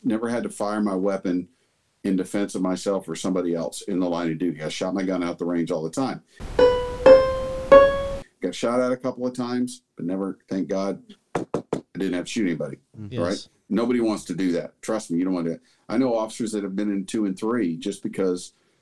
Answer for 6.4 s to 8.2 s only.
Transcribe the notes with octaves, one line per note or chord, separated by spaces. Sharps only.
B4
C5
C#5